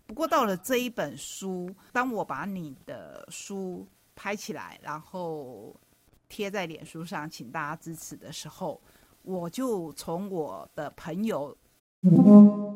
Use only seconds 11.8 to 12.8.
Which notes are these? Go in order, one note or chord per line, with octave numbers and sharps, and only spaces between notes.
F#3
E3
C4
G#3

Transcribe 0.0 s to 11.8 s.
不过到了这一本书，当我把你的书拍起来，然后贴在脸书上，请大家支持的时候。我就从我的朋友